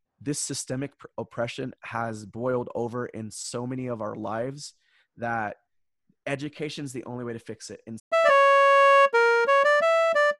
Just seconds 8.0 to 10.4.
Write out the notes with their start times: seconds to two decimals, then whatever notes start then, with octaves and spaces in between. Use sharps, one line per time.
8.12 E5
8.25 D5
8.29 C#5
9.14 A#4
9.47 C#5
9.64 D5
9.82 E5
10.15 D5